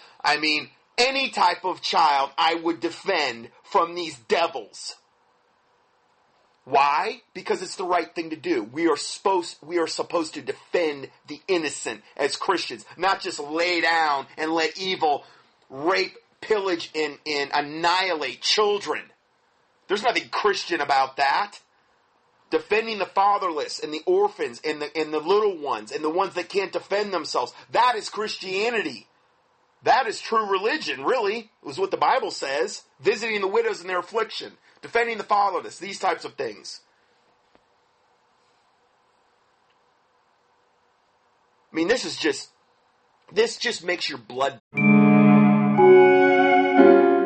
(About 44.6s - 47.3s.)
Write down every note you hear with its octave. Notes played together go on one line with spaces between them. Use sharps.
D3 G#3 D7
C#4 F#4 F#5 G#5
G3 C#4 F4